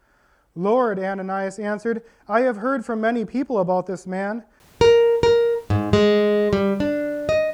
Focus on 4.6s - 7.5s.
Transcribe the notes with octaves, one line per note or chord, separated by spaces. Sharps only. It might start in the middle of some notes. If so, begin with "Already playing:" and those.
A#4
A#4
G#2
G#3
G3
D4
D#5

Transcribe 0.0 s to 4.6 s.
Lord, Ananias answered, I have heard from many people about this man,